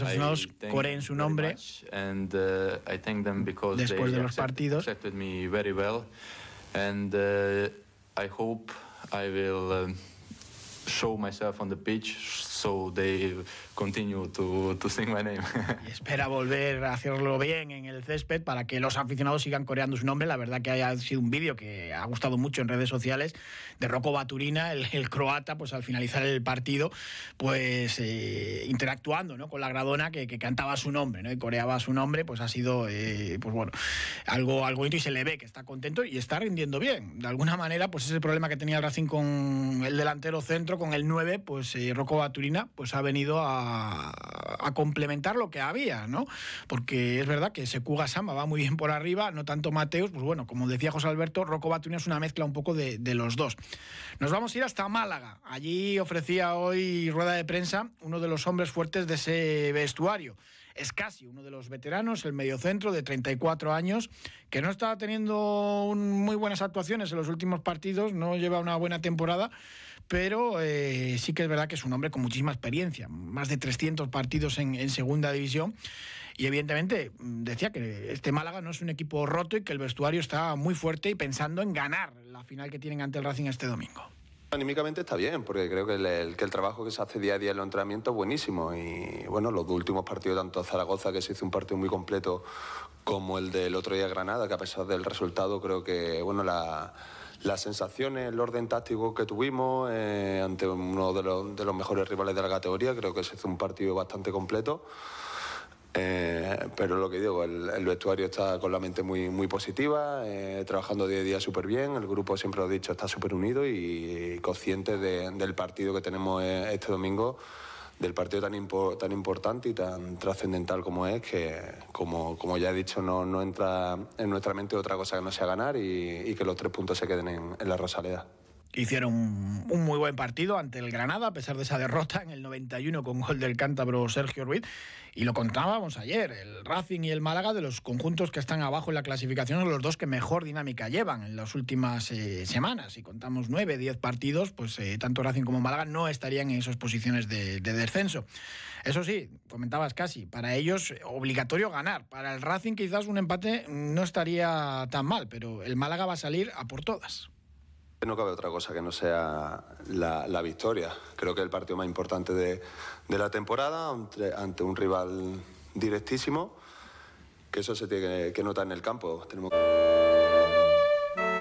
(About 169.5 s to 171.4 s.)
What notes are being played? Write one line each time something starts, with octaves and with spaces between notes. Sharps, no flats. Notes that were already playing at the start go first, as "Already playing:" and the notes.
Already playing: E2 E3 A3 D5
F#3 A3 E5